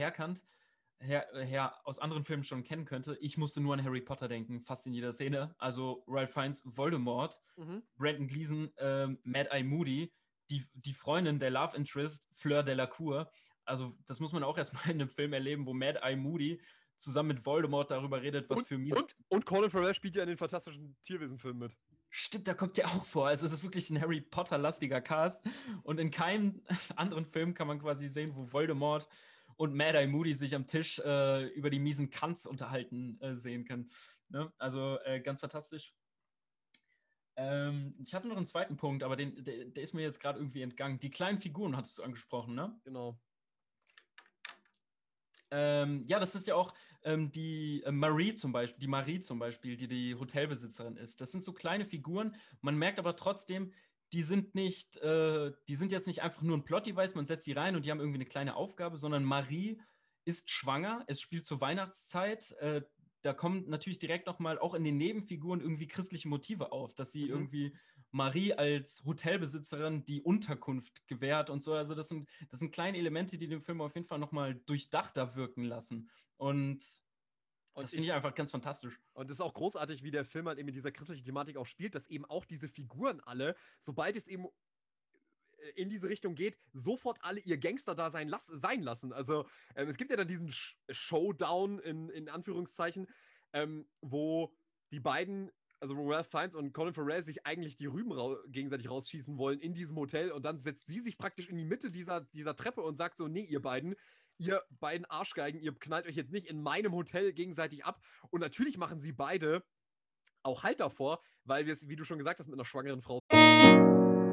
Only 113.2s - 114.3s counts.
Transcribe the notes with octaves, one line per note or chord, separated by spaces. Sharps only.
A#2 D#4
F#3 A#3 C#4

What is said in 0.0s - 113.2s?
herkannt, her, äh, her aus anderen Filmen schon kennen könnte, ich musste nur an Harry Potter denken, fast in jeder Szene. Also Ralph Fiennes Voldemort, Brandon Gleason, ähm, Mad Eye Moody, die, die Freundin der Love Interest, Fleur Delacour. Also, das muss man auch erstmal in einem Film erleben, wo Mad Eye Moody zusammen mit Voldemort darüber redet, was und, für mies. und, und Colin Farrell spielt ja in den fantastischen Tierwesen-Filmen mit. Stimmt, da kommt der auch vor. Also, es ist wirklich ein Harry Potter-lastiger Cast. Und in keinem anderen Film kann man quasi sehen, wo Voldemort und Mad Eye Moody sich am Tisch äh, über die miesen Kants unterhalten äh, sehen können. Ne? Also, äh, ganz fantastisch. Ähm, ich hatte noch einen zweiten Punkt, aber den, der, der ist mir jetzt gerade irgendwie entgangen. Die kleinen Figuren hattest du angesprochen, ne? Genau. Ähm, ja, das ist ja auch ähm, die äh, Marie zum Beispiel, die Marie zum Beispiel, die die Hotelbesitzerin ist. Das sind so kleine Figuren. Man merkt aber trotzdem, die sind nicht, äh, die sind jetzt nicht einfach nur ein Plot-Device, man setzt sie rein und die haben irgendwie eine kleine Aufgabe, sondern Marie ist schwanger. Es spielt zur Weihnachtszeit. Äh, da kommen natürlich direkt nochmal auch in den Nebenfiguren irgendwie christliche Motive auf, dass sie Mhm. irgendwie Marie als Hotelbesitzerin die Unterkunft gewährt und so. Also das sind, das sind kleine Elemente, die den Film auf jeden Fall nochmal durchdachter wirken lassen. Und, Und das finde ich einfach ganz fantastisch. Und es ist auch großartig, wie der Film halt eben mit dieser christlichen Thematik auch spielt, dass eben auch diese Figuren alle, sobald es eben äh, in diese Richtung geht, sofort alle ihr Gangster da sein, lass, sein lassen. Also ähm, es gibt ja dann diesen Sh Showdown in, in Anführungszeichen, ähm, wo die beiden, also wo Ralph Fiennes und Colin Farrell sich eigentlich die Rüben rau gegenseitig rausschießen wollen in diesem Hotel und dann setzt sie sich praktisch in die Mitte dieser, dieser Treppe und sagt so, nee, ihr beiden, ihr beiden Arschgeigen, ihr knallt euch jetzt nicht in meinem Hotel gegenseitig ab. Und natürlich machen sie beide auch Halt davor, weil wir es, wie du schon gesagt hast, mit einer schwangeren Frau